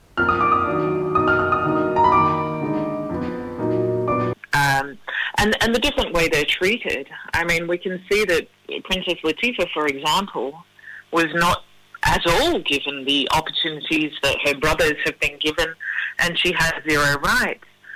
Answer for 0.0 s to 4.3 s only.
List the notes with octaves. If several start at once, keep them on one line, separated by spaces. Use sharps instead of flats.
F2 F3 A#3 F6
D#6
D6
D#6
D#3 F#3 D4
B2 A#3 D#4 D#6
F6
F6
D#6
D3 F#3 A#3 D#4
A#5
B5
D#3 A#3 D#4 D6
D3 G#3 D#4
F2 F3 B3
A#2 F#3 A#3 D#4
A#2 F#3 B3 D4 D6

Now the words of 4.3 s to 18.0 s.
Um, and, and the different way they're treated. I mean, we can see that Princess Latifa, for example, was not at all given the opportunities that her brothers have been given, and she has zero rights.